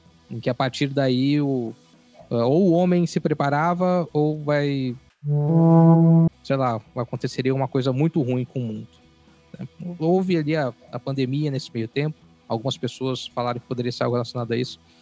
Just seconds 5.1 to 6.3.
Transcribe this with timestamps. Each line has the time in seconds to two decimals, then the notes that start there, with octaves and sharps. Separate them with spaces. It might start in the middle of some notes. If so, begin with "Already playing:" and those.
5.23 D3
5.49 E3
5.99 E3